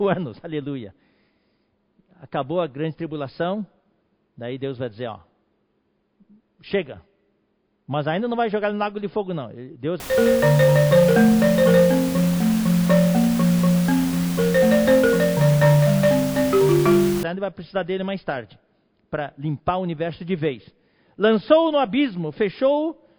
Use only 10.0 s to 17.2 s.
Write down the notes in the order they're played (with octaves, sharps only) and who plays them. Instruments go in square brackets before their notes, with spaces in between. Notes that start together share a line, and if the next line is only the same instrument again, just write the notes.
[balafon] C5
A#3 A#4
C5
D3 D5
C5
D3
D5
F3 C5
A#4
A3
F3 D5
C5
F3 A#4
C5
C4
F3
A3
F3
F3 D5
A#3
F3
F3
C4
F3
F3 A#4
C5
A3
D5
C4 C5
A#4
F3
D5
D3 D5
D3 D5
G3 D5
D5
C4
C4 D5
G4
D3
F4
G3 F4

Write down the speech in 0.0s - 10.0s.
anos. Aleluia. Acabou a grande tribulação. Daí Deus vai dizer: Ó, chega. Mas ainda não vai jogar no lago de fogo, não. Deus